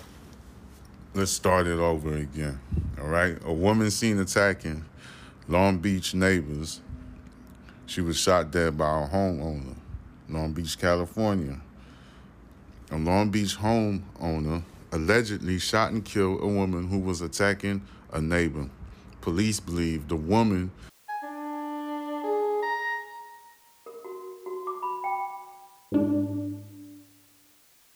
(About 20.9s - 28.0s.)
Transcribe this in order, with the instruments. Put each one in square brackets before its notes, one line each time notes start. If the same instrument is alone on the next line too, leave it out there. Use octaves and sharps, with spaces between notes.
[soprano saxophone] G#5
D4
G#4
A#5
[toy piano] A#4
F#4
F#4
D6
B5
G5
[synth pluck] G#2 D4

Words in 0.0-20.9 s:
Let's start it over again. All right. A woman seen attacking Long Beach neighbors. She was shot dead by a homeowner, Long Beach, California. A Long Beach homeowner allegedly shot and killed a woman who was attacking a neighbor. Police believe the woman